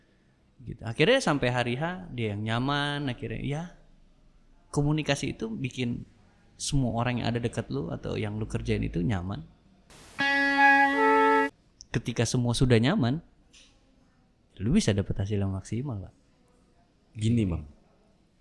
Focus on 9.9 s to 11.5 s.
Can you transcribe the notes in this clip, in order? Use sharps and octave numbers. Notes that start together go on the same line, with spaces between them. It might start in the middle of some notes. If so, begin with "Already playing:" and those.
C#4
G#5
A4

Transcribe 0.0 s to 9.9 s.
gitu. Akhirnya sampai hari H dia yang nyaman akhirnya ya komunikasi itu bikin semua orang yang ada dekat lu atau yang lu kerjain itu nyaman.